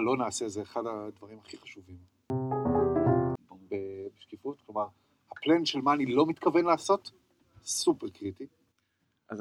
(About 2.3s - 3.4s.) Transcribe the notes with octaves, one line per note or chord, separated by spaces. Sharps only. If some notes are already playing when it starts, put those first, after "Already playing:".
Already playing: C3
G#4
E2
G#4
G4
E4
C3 F4